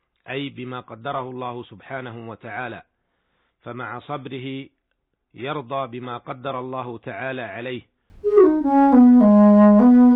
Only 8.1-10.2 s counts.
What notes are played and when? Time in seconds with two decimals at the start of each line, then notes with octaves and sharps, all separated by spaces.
8.24 G#4
8.37 F#4
8.43 D#4
8.62 C#4
8.92 B3
9.21 G#3
9.80 B3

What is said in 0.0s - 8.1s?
أي بما قدره الله سبحانه وتعالى فمع صبره يرضى بما قدر الله تعالى عليه